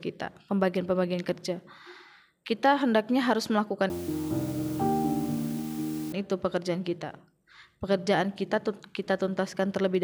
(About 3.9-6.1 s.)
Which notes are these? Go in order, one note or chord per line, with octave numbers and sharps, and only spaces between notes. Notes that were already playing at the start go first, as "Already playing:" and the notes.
Already playing: F2
D#3
C2
D#3
D#2 G4 G5
D3
D#2
D#3
D#3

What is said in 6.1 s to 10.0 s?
itu pekerjaan kita. Pekerjaan kita kita tuntaskan terlebih